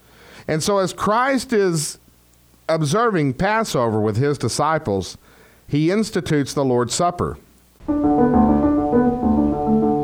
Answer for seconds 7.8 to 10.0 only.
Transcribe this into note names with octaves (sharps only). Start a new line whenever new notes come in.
D4
D3
B3
D2
D4
D4
D3
B3
B3
D2
D4
D3
A3
D3